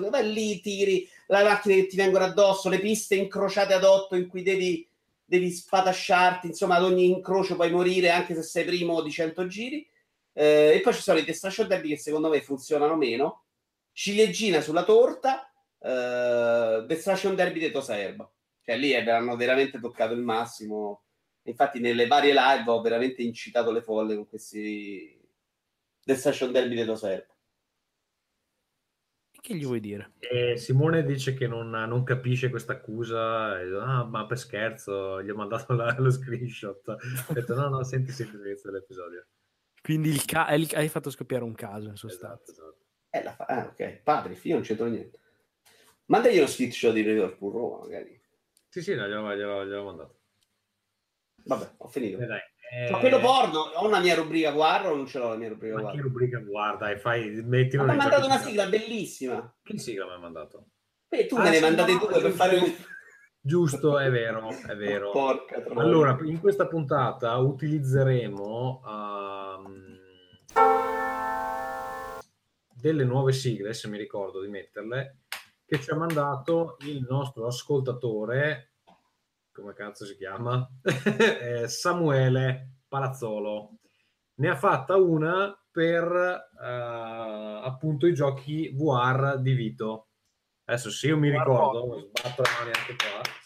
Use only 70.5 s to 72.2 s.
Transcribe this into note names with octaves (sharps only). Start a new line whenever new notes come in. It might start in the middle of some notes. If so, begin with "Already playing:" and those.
A3 C4 A4 A#4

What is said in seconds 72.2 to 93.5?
delle nuove sigle, se mi ricordo di metterle, che ci ha mandato il nostro ascoltatore, come cazzo si chiama? Eh, Samuele Palazzolo. Ne ha fatta una per eh, appunto i giochi VR di Vito. Adesso se io mi VR ricordo, sbatto le mani anche qua.